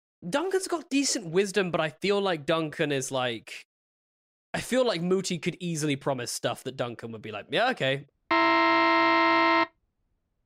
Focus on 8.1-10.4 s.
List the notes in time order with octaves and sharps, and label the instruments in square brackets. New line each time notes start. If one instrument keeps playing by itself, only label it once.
[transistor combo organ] E4 A#5 C6